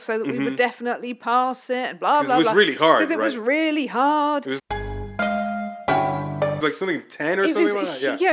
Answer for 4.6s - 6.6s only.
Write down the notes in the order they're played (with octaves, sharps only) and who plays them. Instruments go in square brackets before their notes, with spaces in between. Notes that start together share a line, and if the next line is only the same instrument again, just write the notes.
[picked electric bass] G1 [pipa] G#4
[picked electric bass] G#3 [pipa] D#5 F5
[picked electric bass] G2 D3 [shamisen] C#4 F#4 G4 [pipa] E4
[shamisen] D5